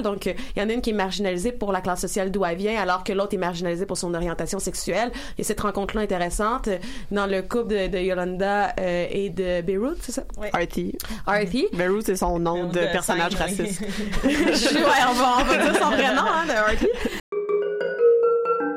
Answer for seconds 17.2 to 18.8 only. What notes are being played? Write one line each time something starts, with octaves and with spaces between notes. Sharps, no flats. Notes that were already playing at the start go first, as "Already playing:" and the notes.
G#4
G#4
C5
C5
A#4
B4
B4
D4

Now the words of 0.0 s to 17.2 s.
Donc, il y en a une qui est marginalisée pour la classe sociale d'où elle vient, alors que l'autre est marginalisée pour son orientation sexuelle. A cette rencontre-là intéressante dans le couple de, de Yolanda euh, et de Beirut, c'est ça? Artie Artie. Beirut c'est son nom de De personnage raciste Je- ouais, on va, on va dire son vrai nom, hein, de Hartley.